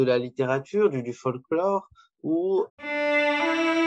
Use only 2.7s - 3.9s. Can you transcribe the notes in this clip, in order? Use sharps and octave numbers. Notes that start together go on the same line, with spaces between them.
D4
E4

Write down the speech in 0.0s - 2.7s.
la littérature, du, du folklore, où